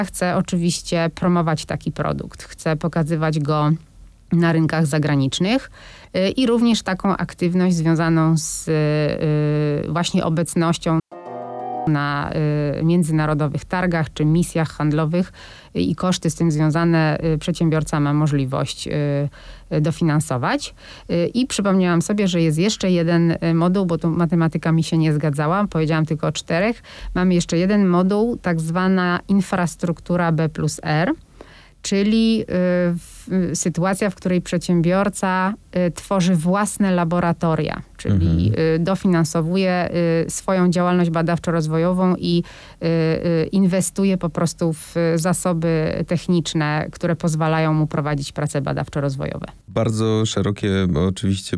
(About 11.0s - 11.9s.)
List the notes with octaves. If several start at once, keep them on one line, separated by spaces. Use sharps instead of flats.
F3 D#5 A5
B2 G4 D#5 F#5
B3
G#4 G5
D#4 F4 G#5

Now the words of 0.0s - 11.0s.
chce oczywiście promować taki produkt, chce pokazywać go na rynkach zagranicznych i również taką aktywność związaną z y, właśnie obecnością